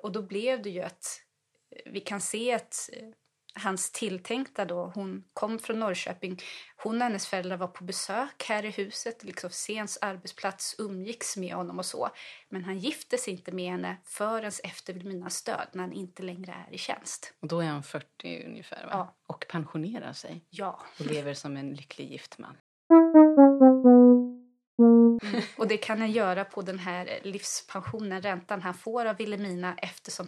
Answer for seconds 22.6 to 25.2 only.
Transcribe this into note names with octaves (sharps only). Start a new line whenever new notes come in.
E4
D#4
C#4
C4
B3
A#3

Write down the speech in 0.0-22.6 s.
Och då blev det ju att eh, vi kan se att eh, hans tilltänkta då, hon kom från Norrköping. Hon och hennes föräldrar var på besök här i huset, liksom Sens arbetsplats, umgicks med honom och så. Men han gifte sig inte med henne förrän efter Vilhelminas död, när han inte längre är i tjänst. Och då är han 40 ungefär, va? Ja. Och pensionerar sig. Ja. Och lever som en lycklig gift man.